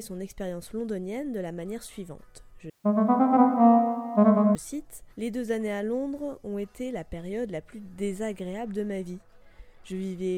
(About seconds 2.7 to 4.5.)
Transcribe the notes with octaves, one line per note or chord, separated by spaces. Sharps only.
G#3
A3
B3
C4
C4
B3
A#3
G#3
A3
G#3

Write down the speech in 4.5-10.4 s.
cite Les deux années à Londres ont été la période la plus désagréable de ma vie. Je vivais